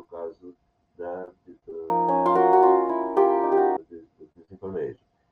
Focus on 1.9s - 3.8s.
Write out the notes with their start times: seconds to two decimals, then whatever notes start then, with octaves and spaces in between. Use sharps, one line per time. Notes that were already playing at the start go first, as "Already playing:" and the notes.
Already playing: F3 A#3 D#4
2.08 C#4
2.26 F4
2.35 A#3 F#4
2.53 F#4
2.62 C#4 F4
2.89 E4
3.16 A#3 F4 G4
3.43 D#4
3.52 G4
3.57 F#4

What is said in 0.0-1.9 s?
o caso da